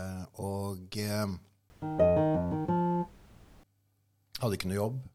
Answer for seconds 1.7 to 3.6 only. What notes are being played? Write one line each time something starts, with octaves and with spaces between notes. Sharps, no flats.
D#3
F2 D#5
D#3
F2
D#3
F3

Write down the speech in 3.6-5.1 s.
hadde ikke noe jobb.